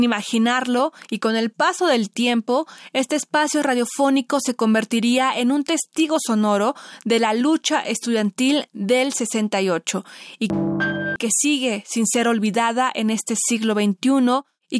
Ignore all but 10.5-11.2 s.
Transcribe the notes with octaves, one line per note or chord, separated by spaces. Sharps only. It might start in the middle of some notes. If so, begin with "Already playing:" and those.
Already playing: G1 G2 E3
G6